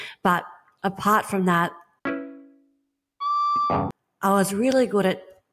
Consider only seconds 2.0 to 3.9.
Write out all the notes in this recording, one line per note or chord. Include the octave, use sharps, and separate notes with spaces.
C#4 E4 B4
D6
E2 G2 C#3